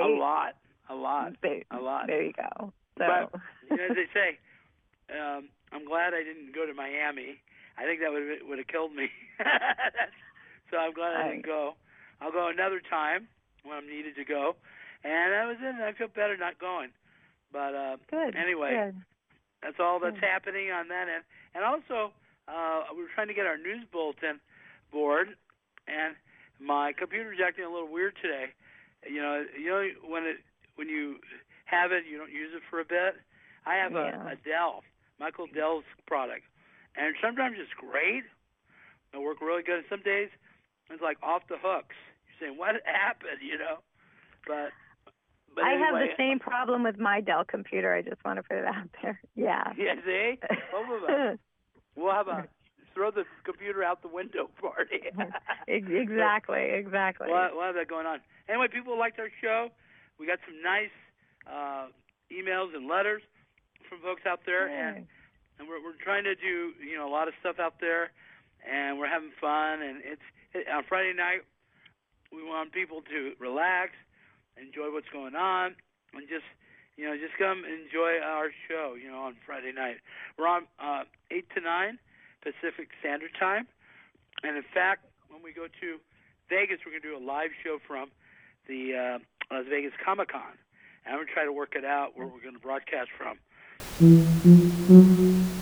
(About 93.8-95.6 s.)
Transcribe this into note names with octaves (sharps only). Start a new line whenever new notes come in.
E3
F3
F#3